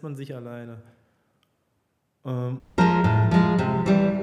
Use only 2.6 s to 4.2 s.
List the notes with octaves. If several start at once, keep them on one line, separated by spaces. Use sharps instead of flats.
F3 G#3 A#4
A2
F3 G#3
C3
E3 G3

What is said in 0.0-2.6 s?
man sich alleine. Ähm,